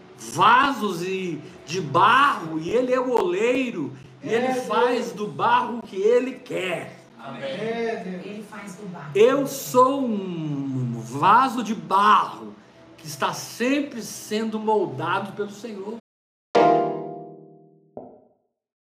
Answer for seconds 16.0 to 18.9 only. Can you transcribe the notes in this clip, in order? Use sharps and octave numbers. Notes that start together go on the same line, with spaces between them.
D#3 E3 G3 G#3 A#3 F4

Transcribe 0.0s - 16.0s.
vasos e de barro e Ele é o oleiro e é, Ele faz do barro o que Ele quer. Amém. É, Ele faz do barro. Eu sou um vaso de barro que está sempre sendo moldado pelo Senhor.